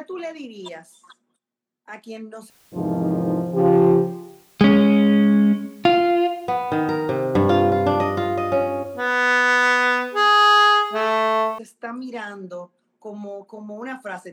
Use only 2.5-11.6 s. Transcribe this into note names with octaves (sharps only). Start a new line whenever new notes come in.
E2 G#2 C3 D#3 F3
C#3 F3 G4
G#3 C#4
F4
B3
D#3
A#4
C3
G2
F4
F4
D4
D#5
F4
D#5
C#4
B3
G#4
A3